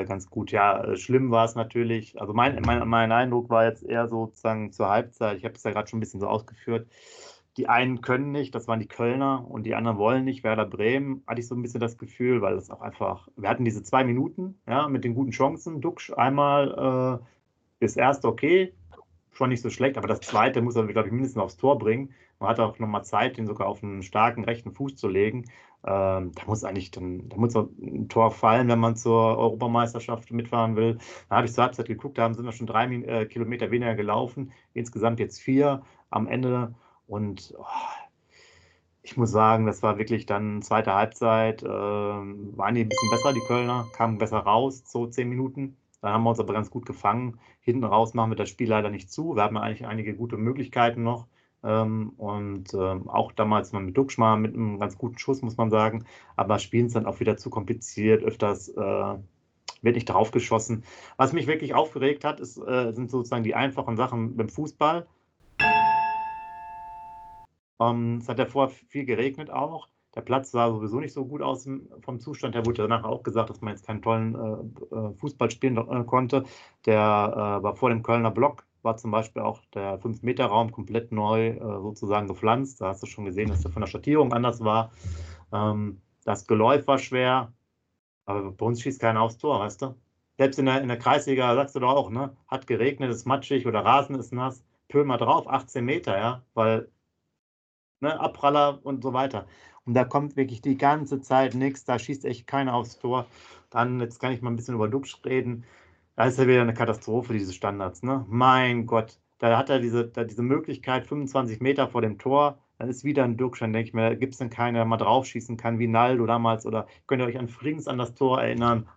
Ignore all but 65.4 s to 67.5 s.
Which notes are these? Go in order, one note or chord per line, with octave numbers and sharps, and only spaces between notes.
F5 A5 G#6 E7